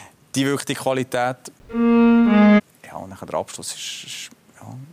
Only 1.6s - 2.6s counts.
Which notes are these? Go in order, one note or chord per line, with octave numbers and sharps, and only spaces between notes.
A#3
G#3